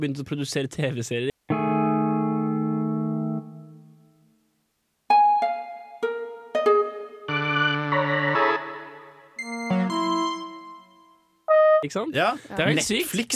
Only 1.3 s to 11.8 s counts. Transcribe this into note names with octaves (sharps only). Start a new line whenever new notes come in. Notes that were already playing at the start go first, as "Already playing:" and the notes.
D#3 A3 G#4
G#5
F5
A#4
D#5
G#4
D3 D6 F#6
C#5 A#5 B5
E4 G#4 A4
A#3 C7
F#3
E4 C6
D#5